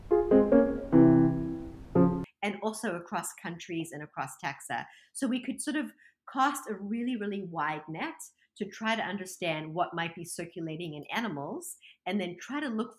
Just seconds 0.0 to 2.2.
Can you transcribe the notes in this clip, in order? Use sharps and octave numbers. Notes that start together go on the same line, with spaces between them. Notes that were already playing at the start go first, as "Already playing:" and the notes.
F4 G#4
G#3 C4
A#3 C#4
C3 E3
C#3 F3